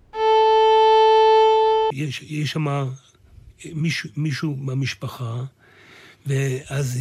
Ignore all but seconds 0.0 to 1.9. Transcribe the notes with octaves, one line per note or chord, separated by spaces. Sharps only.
A4